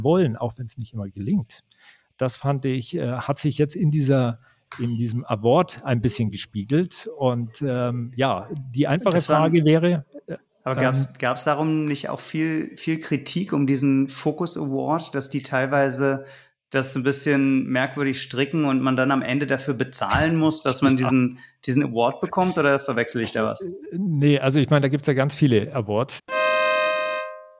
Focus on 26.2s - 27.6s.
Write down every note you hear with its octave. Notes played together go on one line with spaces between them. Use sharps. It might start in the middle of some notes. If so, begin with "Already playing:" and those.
C5 D#5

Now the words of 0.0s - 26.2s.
wollen, auch wenn es nicht immer gelingt. Das fand ich, äh, hat sich jetzt in dieser in diesem Award ein bisschen gespiegelt. Und ähm, ja, die einfache Frage wäre. Äh, aber gab es ähm, darum nicht auch viel, viel Kritik um diesen Focus Award, dass die teilweise das ein bisschen merkwürdig stricken und man dann am Ende dafür bezahlen muss, dass man diesen, diesen Award bekommt oder verwechsel ich da was? Nee, also ich meine, da gibt's ja ganz viele Awards